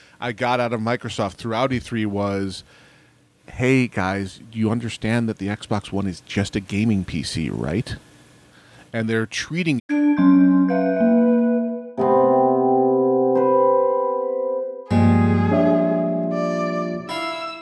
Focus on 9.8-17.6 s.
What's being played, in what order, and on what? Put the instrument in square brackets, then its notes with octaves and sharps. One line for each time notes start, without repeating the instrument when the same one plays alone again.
[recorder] D4 [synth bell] G#6 D7
[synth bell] F#3 C6 G6 [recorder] C#4
[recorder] B4 [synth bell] E5 F5 G6
[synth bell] A#3 E5
[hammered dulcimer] C3 B3 C4
B4 C5
[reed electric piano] G2 [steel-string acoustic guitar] A#2 F3 G3 [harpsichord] G#3 [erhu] G#4
[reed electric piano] D4 C#5 E5
[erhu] D5
[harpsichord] E4 F5 [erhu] E6